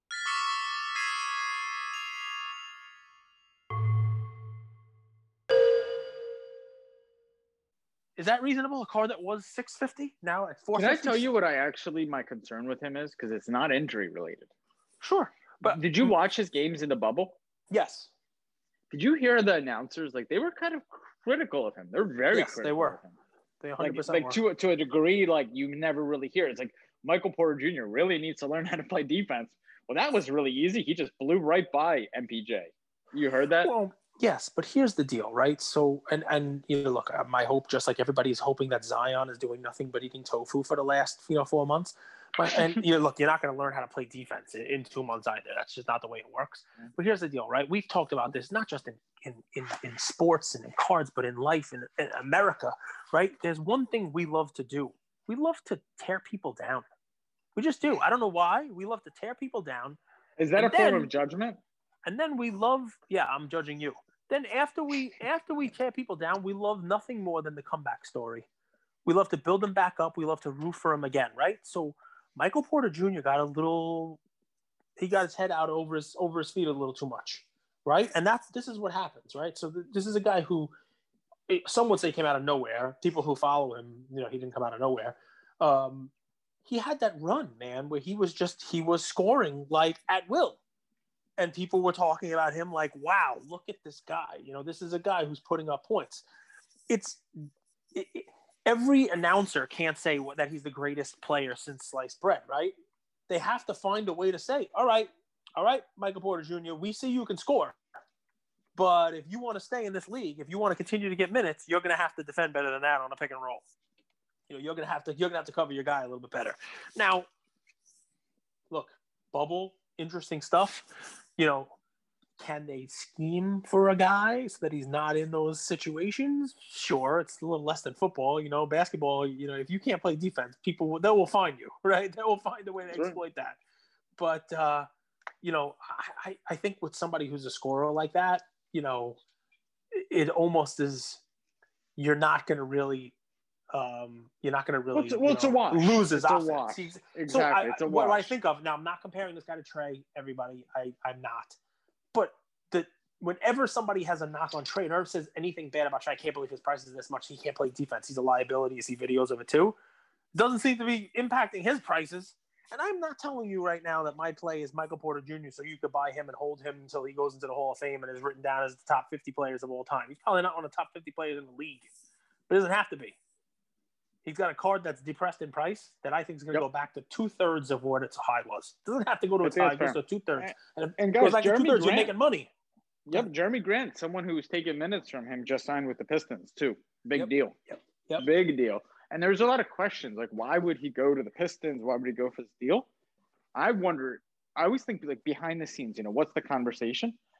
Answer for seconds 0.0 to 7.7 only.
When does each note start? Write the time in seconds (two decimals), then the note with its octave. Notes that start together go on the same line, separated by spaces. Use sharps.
0.11 F6 A6 B6
0.26 C#6 D6 E6 B6 C#7 E7
0.95 D#6 G#6 B6 C7 D#7
1.94 F7
3.70 A2
5.50 A#4 C5